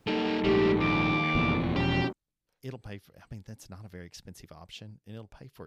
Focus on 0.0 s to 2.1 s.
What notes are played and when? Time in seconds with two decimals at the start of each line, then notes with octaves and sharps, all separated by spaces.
0.07 G3 A#3 D#4 A4
0.44 A#1 G#2 G3 A3 G4
0.80 D#2 D6
1.35 F1 E2 A#2
1.76 E1 B2 F3 C#4 G4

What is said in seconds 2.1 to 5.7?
it'll pay for, I mean that's not a very expensive option, and it'll pay for